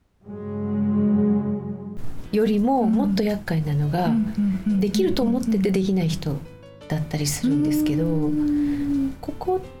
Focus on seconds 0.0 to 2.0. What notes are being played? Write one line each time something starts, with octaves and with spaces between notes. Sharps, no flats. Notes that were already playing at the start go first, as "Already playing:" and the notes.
G2 C#3 F#3 G#3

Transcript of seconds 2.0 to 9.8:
よりもうん。もっと厄介なのが、あ、できると思っててでできない人だったりするんですけど、ここ